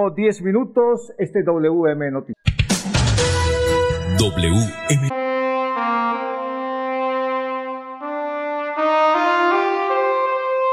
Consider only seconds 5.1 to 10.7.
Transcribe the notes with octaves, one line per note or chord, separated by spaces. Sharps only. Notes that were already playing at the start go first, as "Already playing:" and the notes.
Already playing: C4
A#3
C4
D4
D#4
F4
G4
C5
C5